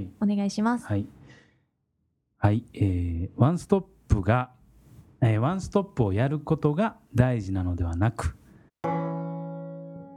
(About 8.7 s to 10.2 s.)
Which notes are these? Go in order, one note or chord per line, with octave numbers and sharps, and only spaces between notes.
E3 C#4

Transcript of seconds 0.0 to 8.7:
お願いします。はい。はい、はい、えー、ワンストップが、えー、ワンストップをやることが大事なのではなく、